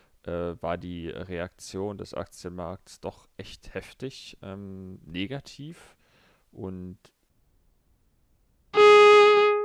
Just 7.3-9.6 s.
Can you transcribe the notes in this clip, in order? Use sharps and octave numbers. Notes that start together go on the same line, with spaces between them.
G#4